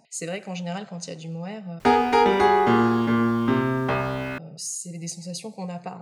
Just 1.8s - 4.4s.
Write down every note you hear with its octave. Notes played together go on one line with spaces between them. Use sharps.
B3 G#4 A#4
G#4 A#4
G3
F#4 G#4
A#2
A#2
C3
C2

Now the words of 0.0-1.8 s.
C'est vrai qu'en général quand il y a du mohair,